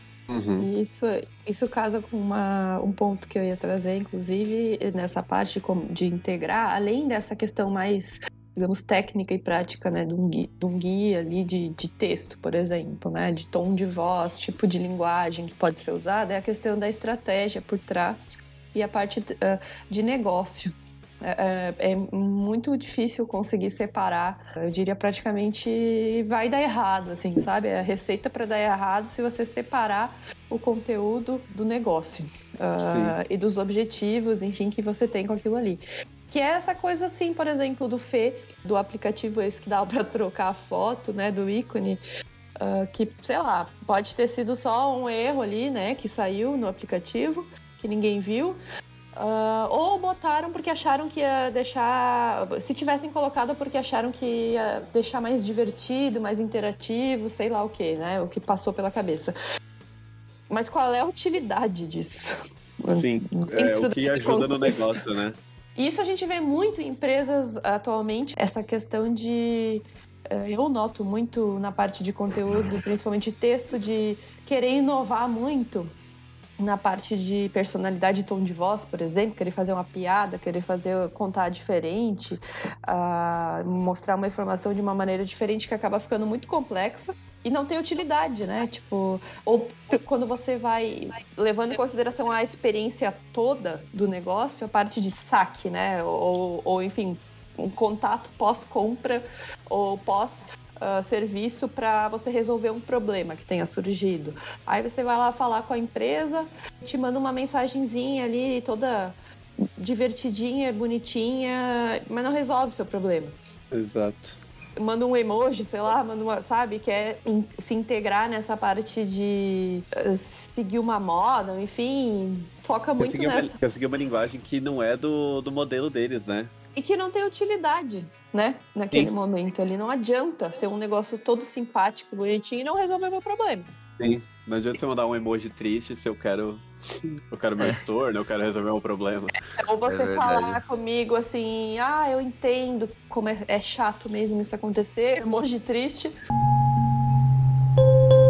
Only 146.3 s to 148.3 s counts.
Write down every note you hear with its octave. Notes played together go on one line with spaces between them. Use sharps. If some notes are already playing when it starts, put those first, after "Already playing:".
Already playing: C3 A#3 G#5
C3
A#3
C3
C3
C3 C5
C3 C5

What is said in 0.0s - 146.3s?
Uhum. Isso, isso casa com uma, um ponto que eu ia trazer, inclusive, nessa parte de, de integrar, além dessa questão mais digamos, técnica e prática, né, de um guia, de um guia ali de, de texto, por exemplo, né, de tom de voz, tipo de linguagem que pode ser usada, é a questão da estratégia por trás e a parte uh, de negócio. É, é, é, muito difícil conseguir separar. Eu diria praticamente vai dar errado, assim, sabe? É a receita para dar errado se você separar o conteúdo do negócio uh, e dos objetivos, enfim, que você tem com aquilo ali. Que é essa coisa assim, por exemplo, do Fê, do aplicativo esse que dá para trocar a foto, né, do ícone. Uh, que, sei lá, pode ter sido só um erro ali, né, que saiu no aplicativo, que ninguém viu. Uh, ou botaram porque acharam que ia deixar. Se tivessem colocado porque acharam que ia deixar mais divertido, mais interativo, sei lá o que, né? O que passou pela cabeça. Mas qual é a utilidade disso? Sim, é o que ajuda contexto. no negócio, né? Isso a gente vê muito em empresas atualmente, essa questão de. Eh, eu noto muito na parte de conteúdo, principalmente texto, de querer inovar muito na parte de personalidade e tom de voz, por exemplo, querer fazer uma piada, querer fazer contar diferente, uh, mostrar uma informação de uma maneira diferente que acaba ficando muito complexa e não tem utilidade, né? Tipo, ou quando você vai levando em consideração a experiência toda do negócio, a parte de saque, né? Ou, ou enfim, um contato pós-compra ou pós uh, serviço para você resolver um problema que tenha surgido. Aí você vai lá falar com a empresa, te manda uma mensagenzinha ali toda divertidinha, bonitinha, mas não resolve o seu problema. Exato manda um emoji, sei lá, manda uma, sabe, quer in, se integrar nessa parte de uh, seguir uma moda, enfim, foca muito quer nessa. Uma, quer seguir uma linguagem que não é do, do modelo deles, né? E que não tem utilidade, né? Naquele Sim. momento ali. Não adianta ser um negócio todo simpático, bonitinho e não resolver meu problema. Sim. Não adianta você mandar um emoji triste se eu quero. Eu quero meu store, né? Eu quero resolver um problema. Ou você é falar comigo assim, ah, eu entendo como é, é, chato mesmo isso acontecer, emoji triste,